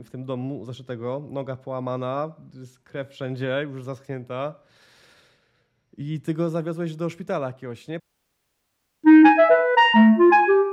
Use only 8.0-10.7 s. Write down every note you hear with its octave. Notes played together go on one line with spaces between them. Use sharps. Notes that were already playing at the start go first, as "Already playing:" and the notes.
D#4
G#5
E5
B4
A#5
A3
F4
G#5
G4